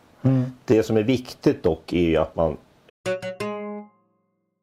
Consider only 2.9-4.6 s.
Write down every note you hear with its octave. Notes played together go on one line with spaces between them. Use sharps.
F#3
F#3
G#3